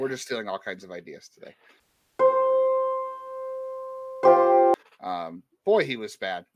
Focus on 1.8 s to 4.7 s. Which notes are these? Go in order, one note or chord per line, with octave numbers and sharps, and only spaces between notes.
C5
F4 G4 C5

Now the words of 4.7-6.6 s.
Um, boy, he was bad.